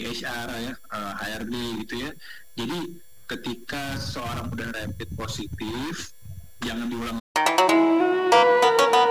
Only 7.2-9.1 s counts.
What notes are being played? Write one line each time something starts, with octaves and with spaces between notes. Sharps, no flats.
D#3
E3
F#3
G#3 E4
F#4
A#3 B4
B3 A#4
C#4
B3